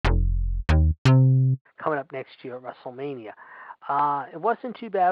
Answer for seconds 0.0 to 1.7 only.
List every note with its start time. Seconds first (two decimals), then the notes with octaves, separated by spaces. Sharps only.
0.05 F1
0.69 D#2
1.05 C3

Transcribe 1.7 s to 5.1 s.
coming up next year at WrestleMania. Uh, it wasn't too bad.